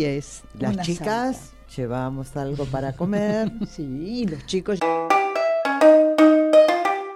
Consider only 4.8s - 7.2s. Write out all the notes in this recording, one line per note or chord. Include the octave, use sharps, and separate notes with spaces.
E3
G4
E5
C#4
D#4
D#4
D#5
F4
G4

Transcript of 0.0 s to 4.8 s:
es. Las chicas asalto. llevábamos algo para comer. Sí, y los chicos